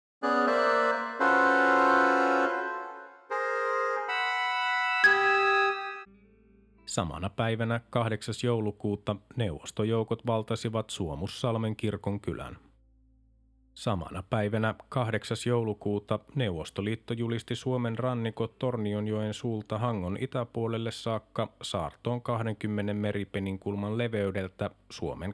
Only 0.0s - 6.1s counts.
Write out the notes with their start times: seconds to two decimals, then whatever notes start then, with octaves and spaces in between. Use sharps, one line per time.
0.23 B3 C#4 G#4 D5 F#6
0.47 A#3 C5 D5 E5 F#6
1.20 C#4 F4 F#4 A4 B4 C5
3.30 G#4 A#4 C5
4.08 F#5 B5 E6
5.04 G4 D#6 E6 G#6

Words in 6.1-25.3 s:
Samana päivänä 8. joulukuuta neuvostojoukot valtasivat Suomussalmen kirkon kylän. Samana päivänä 8. joulukuuta Neuvostoliitto julisti Suomen rannikot Tornionjoen suulta Hangon itäpuolelle saakka saartoon 20 meripeninkulman leveydeltä Suomen